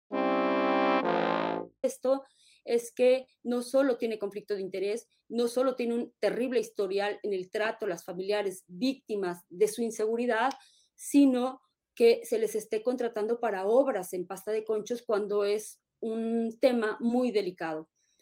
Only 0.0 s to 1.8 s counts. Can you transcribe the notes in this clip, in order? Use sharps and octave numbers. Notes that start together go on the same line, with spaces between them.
G3 C4 C#4 E4
A1 F3